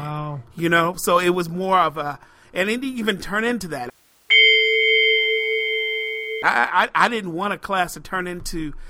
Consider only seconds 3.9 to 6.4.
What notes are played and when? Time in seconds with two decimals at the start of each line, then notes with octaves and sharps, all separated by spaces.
4.30 A4 C7 C#7 G7